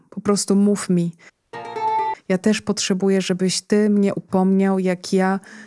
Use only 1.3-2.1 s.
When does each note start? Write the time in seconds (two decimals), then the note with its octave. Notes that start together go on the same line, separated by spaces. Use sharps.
1.53 A#2 F3 A#3 A#4
1.65 A#4
1.76 A4
1.87 A4
1.98 G4